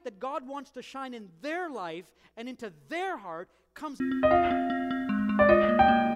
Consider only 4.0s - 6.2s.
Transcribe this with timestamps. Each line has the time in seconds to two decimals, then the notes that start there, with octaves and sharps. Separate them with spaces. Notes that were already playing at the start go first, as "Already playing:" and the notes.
Already playing: C4 F4
4.11 C4
4.23 D#5
4.31 F4 F5
4.51 C4
4.70 C4
4.91 C4
5.09 G#3
5.29 G#3
5.39 D5
5.49 F4 D#5
5.69 A#3
5.79 G5
5.88 A#3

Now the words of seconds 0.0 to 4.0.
that God wants to shine in their life and into their heart comes